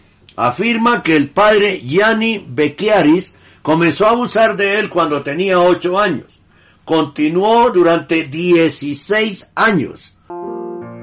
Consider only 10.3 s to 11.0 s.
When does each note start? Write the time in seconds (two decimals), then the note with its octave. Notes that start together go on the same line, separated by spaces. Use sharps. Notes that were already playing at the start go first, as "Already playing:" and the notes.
Already playing: F3
10.42 G3 A#3
10.81 A#2